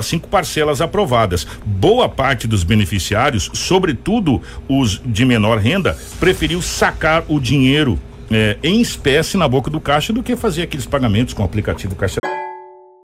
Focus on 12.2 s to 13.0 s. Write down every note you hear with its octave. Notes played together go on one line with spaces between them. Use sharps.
F#4 D5 F#5 G#5 A5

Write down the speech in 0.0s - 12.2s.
as cinco parcelas aprovadas. Boa parte dos beneficiários, sobretudo os de menor renda, preferiu sacar o dinheiro é, em espécie na boca do caixa do que fazer aqueles pagamentos com o aplicativo Caixa